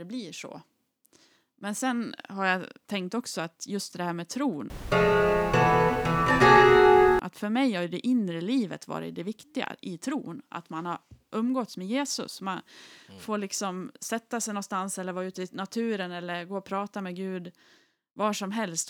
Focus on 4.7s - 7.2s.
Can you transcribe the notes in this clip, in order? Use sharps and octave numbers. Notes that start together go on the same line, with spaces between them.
F3 G#3 A3
E3 B3 A4
E3
E3 C4 A5
A#3 F#4 G#4 A4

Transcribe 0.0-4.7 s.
blir så. Men sen har jag tänkt också att just det här med tron,